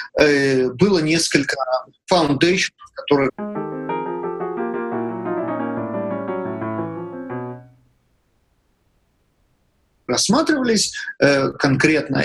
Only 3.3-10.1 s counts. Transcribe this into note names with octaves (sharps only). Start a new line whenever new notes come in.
G#3
D#3 G4 A4
C4
F3 G#4 A#4
F3 G#4 A#4
F3 G4 A4
F3 F#4 G#4
A#3 F4 G4
A#3 F4 G4
A#2 E4 F#4
F#3
F3 D#4 F4
D4 E4
A#2
C#4 D#4
A#3 C#4 D#4
A2 D4
G3 D4
G3 C#4
F#3 C#4
A2
A2
E3
F3
C4
B2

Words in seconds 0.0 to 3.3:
Э, было несколько foundation, которые